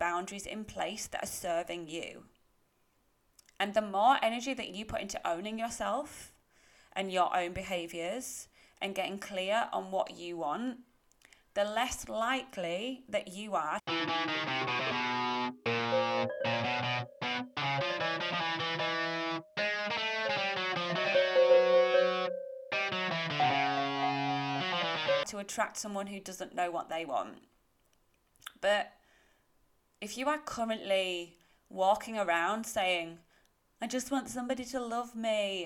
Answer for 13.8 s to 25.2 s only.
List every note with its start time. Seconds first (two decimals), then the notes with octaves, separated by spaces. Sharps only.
13.89 E3 E4
14.00 D#4
14.09 E3 D4
14.28 D#3
14.35 G4
14.47 C3
14.61 G4
14.68 B2
14.80 C3
14.87 B2 G#4
15.66 A#2 A#4
15.92 C5
16.18 D#5
16.30 D5
16.40 A#2 C#5
16.53 D5
16.64 B2
16.83 B2
17.23 B2
17.58 D3
17.62 C#3
17.78 F3 C#5
17.90 D5
18.01 E3 D#5
18.21 F3
18.33 F3
18.40 E3
18.60 E3
18.79 E3 D#5
19.58 G#3 D#5
19.91 A#3
19.98 A3
20.25 G#3 C#5
20.37 G3 D5
20.57 F#3
20.76 F3
20.90 E5
20.96 F#3 D#5
21.04 G3 D5
21.12 F#3 C#5
21.35 C5
21.50 C5
21.54 B4
21.74 C5
21.94 C#5
22.73 G3 D#5
22.92 F#3
23.11 E3 E5
23.31 D3
23.40 C3 F#5
23.50 C#3 F5
23.77 F5
24.03 F#5
24.29 F#5
24.49 F#5
24.56 F5
24.61 F#3
24.73 F3
24.81 E3 D5
24.96 D#3
25.07 D3 C#5